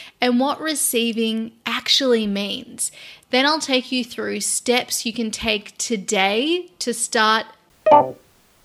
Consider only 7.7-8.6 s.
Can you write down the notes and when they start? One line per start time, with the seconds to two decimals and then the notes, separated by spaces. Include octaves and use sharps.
7.86 D#5
7.91 C3 D4 D5